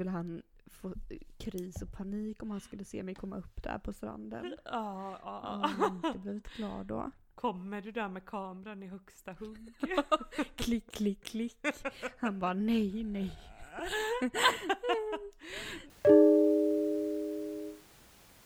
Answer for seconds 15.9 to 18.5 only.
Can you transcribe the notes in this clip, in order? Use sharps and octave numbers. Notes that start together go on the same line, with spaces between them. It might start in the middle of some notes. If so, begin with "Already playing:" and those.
D#4 G#4 D5